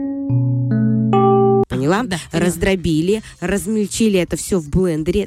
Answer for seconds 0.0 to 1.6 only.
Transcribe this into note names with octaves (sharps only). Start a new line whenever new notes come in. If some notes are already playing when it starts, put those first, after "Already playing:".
Already playing: C#4
B2
A3
G4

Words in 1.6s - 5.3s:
Поняла? да, поняла. раздробили, размельчили это все в блендере.